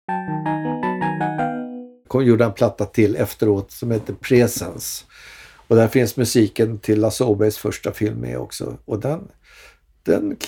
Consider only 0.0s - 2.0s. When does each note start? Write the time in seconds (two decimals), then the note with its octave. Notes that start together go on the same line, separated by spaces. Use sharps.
0.08 F#3 G5 A5
0.28 D#3
0.46 D#4 G#5 A#5
0.65 B3
0.83 F#3 A5 B5
1.01 D#3 G#5 A#5
1.20 D#4 F#5 G#5
1.38 B3 F5 G5